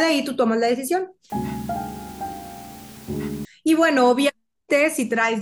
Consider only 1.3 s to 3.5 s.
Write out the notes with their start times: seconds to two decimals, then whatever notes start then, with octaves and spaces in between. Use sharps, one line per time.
1.32 D2 C3 G3 G#5
1.69 F5
1.76 G5
2.21 G5
3.08 D2 D3 G#3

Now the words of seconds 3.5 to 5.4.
Y bueno, obviamente si traes